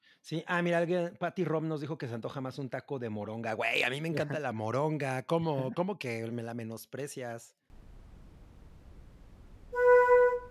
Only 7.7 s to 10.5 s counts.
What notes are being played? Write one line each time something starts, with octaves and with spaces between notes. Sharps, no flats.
B4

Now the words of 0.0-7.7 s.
Sí, ah, mira, alguien, Patty Rom nos dijo que se antoja más un taco de moronga. Güey, a mí me encanta la moronga. ¿Cómo, cómo que me la menosprecias?